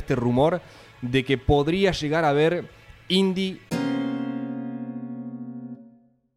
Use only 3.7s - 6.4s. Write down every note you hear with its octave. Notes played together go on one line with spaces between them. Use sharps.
C3 A#3 B3 C#4 C5